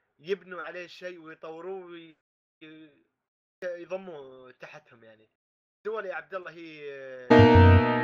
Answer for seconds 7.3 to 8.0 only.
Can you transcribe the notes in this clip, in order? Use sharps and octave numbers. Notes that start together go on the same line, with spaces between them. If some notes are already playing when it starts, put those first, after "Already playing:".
Already playing: B2 A#3 D#4 A#4 E5
G#2
F#2